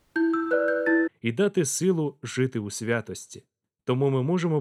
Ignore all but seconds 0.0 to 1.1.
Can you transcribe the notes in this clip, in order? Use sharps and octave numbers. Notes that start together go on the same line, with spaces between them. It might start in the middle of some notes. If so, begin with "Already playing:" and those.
E4 G6
E6
B4 D5 F#6
G6
E4 A6